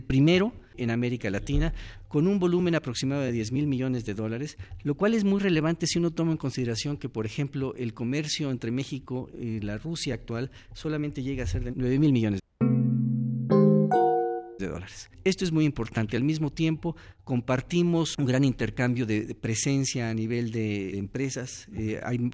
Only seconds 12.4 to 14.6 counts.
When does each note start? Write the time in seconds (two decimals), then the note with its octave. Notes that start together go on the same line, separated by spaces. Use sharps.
12.61 C3 A3 B3
13.50 D#3 G#3 G4 C5
13.91 F4 A#4 F#5